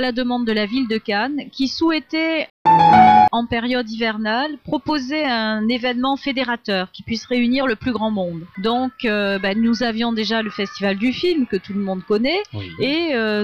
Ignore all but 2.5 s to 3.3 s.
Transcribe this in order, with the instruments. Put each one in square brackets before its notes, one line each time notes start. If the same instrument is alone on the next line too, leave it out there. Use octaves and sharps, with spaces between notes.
[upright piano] E3 A5
G#5
A2 F#5
G#5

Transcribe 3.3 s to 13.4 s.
en période hivernale, proposer un événement fédérateur qui puisse réunir le plus grand monde. Donc, euh, bah, nous avions déjà le festival du film que tout le monde connaît, Oui. Et euh,